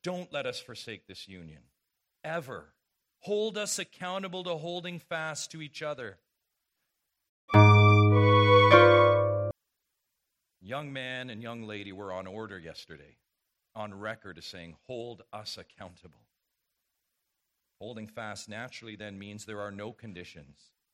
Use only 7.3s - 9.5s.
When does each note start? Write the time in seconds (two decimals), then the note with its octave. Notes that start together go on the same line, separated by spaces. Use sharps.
7.54 G#2 D6
8.15 B4 C#6
8.71 F4 C5 D5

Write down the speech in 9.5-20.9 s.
Young man and young lady were on order yesterday, on record as saying, Hold us accountable. Holding fast naturally then means there are no conditions.